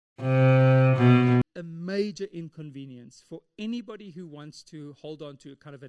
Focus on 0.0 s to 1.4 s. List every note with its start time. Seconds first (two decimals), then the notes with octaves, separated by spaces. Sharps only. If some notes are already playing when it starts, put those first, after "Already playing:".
0.21 C3
0.96 B2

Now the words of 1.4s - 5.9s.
a major inconvenience for anybody who wants to hold on to a kind of a